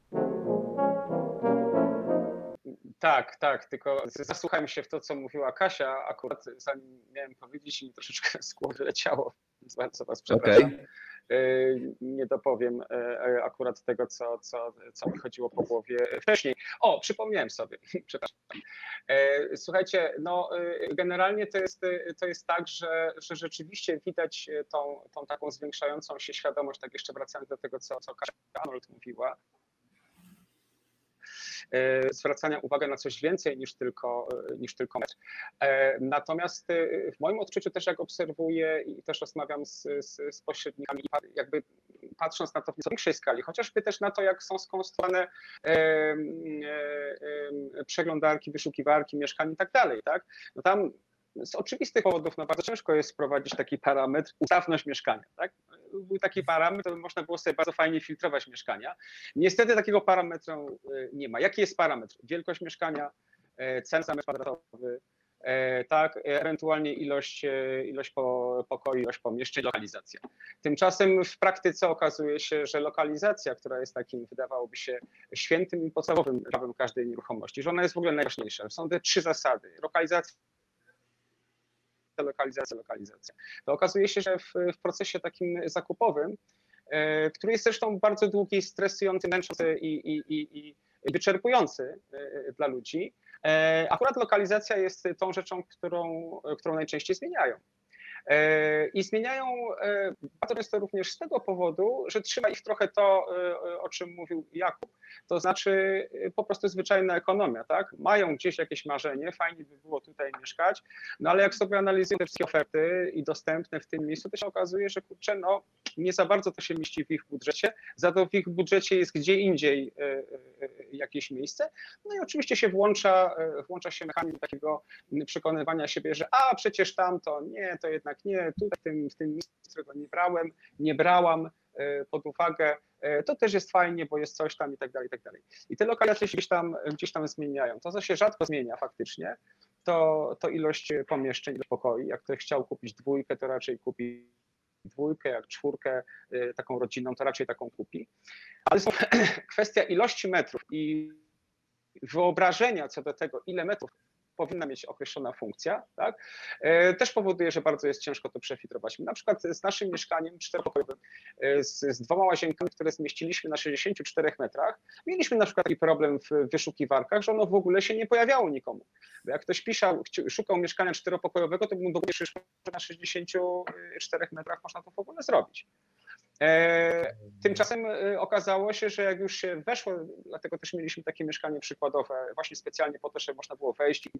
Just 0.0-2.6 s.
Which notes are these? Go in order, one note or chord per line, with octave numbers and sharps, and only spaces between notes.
C3 D#3 F#3 A3
A#2 F3 G#3
F3 G#3 C#4
C3 E3 G3 A#3
B2 G3 A#3 C#4
A#2 F3 A3 C#4 E4
C3 F3 A#3 D#4